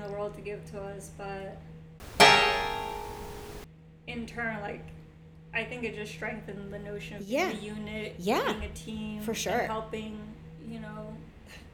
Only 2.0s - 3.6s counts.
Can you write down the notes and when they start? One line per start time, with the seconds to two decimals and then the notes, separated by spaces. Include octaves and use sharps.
2.20 G#4 A#4 C#5 E5 G5 A5